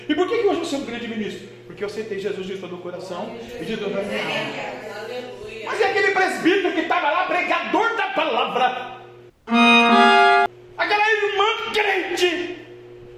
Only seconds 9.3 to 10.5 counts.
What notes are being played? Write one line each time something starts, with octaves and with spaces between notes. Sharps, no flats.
A#3 D#6
G4 F5 G#5